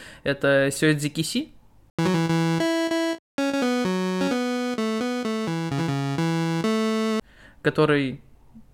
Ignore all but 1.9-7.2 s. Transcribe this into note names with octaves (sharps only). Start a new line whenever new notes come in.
E3
F#3
E3
E3
E4
E4
C#4
C#4
B3
F#3
C#4
B3
A3
B3
A3
E3
C#3
E3
C#3
E3
A3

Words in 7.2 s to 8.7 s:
который